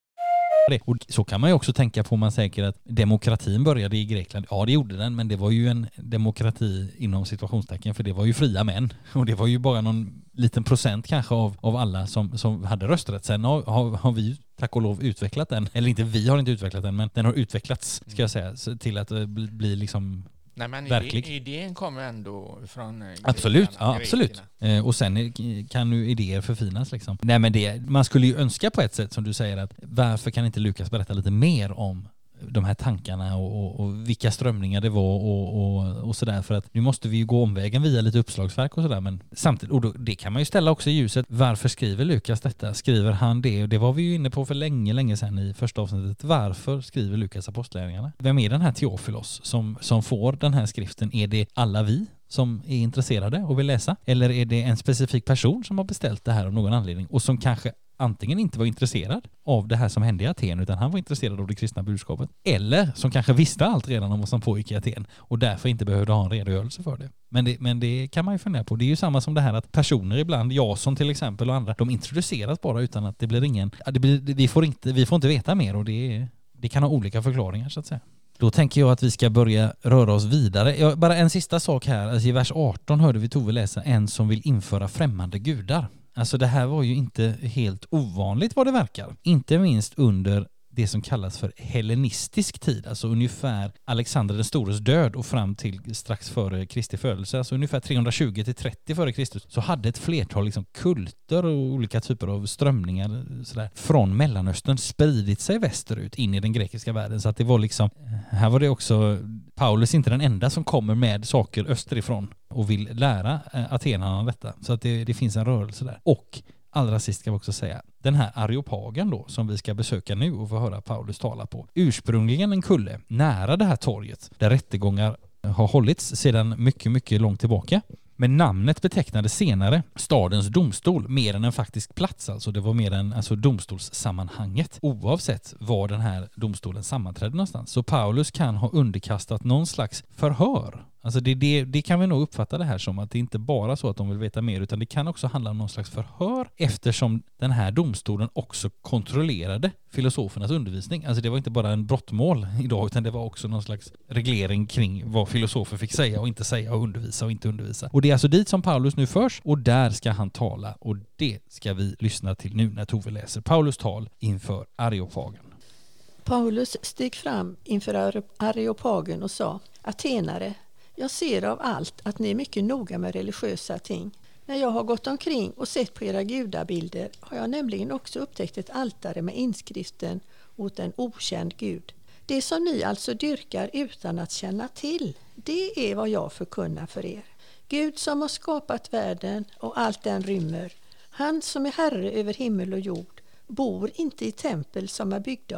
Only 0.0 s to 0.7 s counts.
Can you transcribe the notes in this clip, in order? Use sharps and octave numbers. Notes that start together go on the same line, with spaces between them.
F5
D#5